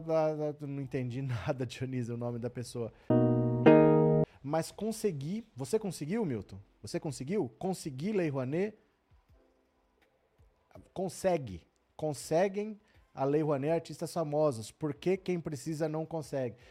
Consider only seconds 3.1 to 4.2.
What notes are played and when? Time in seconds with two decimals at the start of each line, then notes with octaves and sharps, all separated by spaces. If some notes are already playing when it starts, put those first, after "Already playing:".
Already playing: B2 A#3 D#4 F#4
3.66 D#3 A#3 D#4 G#4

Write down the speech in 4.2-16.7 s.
Mas consegui. Você conseguiu, Milton? Você conseguiu? Consegui, Lei Rouanet? Consegue. Conseguem a Lei Rouanet artistas famosos. Por que quem precisa não consegue?